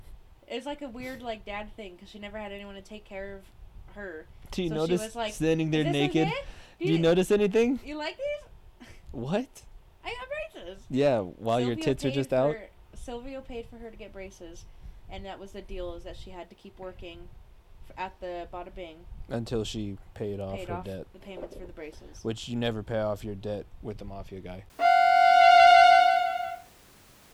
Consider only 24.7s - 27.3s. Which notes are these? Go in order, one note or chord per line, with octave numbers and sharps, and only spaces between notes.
F5 F#5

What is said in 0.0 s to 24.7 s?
It's like a weird like dad thing because she never had anyone to take care of her. Do you So she notice was like, standing there naked? okay? Do you notice anything? You like these? What? I got braces. Yeah, while your tits are just out. Silvio paid for her to get braces, and that was the deal: is that she had to keep working at the Bada Bing, Until she paid off paid her off debt. the payments for the braces. Which you never pay off your debt with the mafia guy.